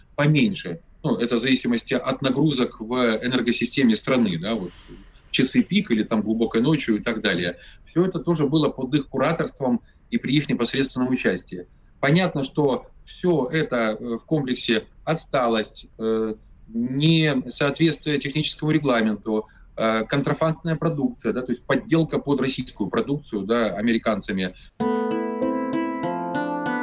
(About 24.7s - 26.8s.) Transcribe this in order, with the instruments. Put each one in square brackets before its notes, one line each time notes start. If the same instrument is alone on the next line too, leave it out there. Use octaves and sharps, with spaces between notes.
[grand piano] A3 [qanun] B3
[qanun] E4
[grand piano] C4 [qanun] E4
[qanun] E4
F3
D4
B3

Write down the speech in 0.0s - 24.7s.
поменьше. Ну, это в зависимости от нагрузок в энергосистеме страны, да, вот часы пик или там глубокой ночью и так далее. Все это тоже было под их кураторством и при их непосредственном участии. Понятно, что все это э, в комплексе отсталость, э, несоответствие техническому регламенту, э, контрафактная продукция, да, то есть подделка под российскую продукцию да, американцами.